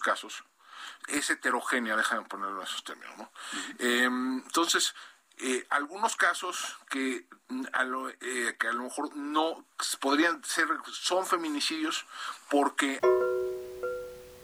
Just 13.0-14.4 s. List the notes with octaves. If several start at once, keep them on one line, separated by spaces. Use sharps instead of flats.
F#4 G4 A4 B4 D#5 B5
B4
B4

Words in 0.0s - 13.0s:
casos es heterogénea, déjame ponerlo en esos términos. ¿no? Em, entonces, eh, algunos casos que a, lo, eh, que a lo mejor no podrían ser, son feminicidios porque